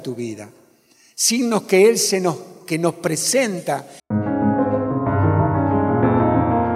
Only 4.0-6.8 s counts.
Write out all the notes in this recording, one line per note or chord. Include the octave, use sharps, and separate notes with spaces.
G#2
C#4
G#2
C4
C4
C#3
G2
D#3
G2
C#4
G#3
A#2
F2
D#4
F2
A#3